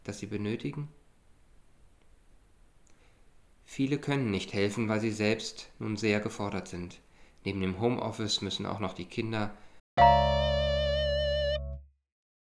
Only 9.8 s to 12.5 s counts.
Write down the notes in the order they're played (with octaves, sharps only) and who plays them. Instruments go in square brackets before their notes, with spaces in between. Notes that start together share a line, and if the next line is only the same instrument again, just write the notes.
[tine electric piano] C#2 C#5 E5 [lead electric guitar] D5 [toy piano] F5 A#5